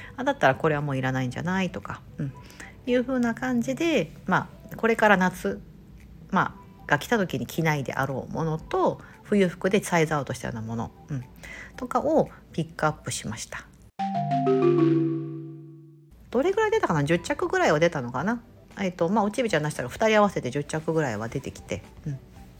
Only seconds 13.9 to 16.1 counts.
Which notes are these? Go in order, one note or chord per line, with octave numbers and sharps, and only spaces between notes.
G3 G5
D3 F5
C4 F5
C4 G4
D3 F4
D3 E4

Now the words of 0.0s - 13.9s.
あだったらこれはもういらないんじゃないとか、うん、いう風な感じで、まあ、これから夏、まあ、が来た時に着ないであろうものと冬服でサイズアウトしたようなもの、うん、とかをピックアップしました。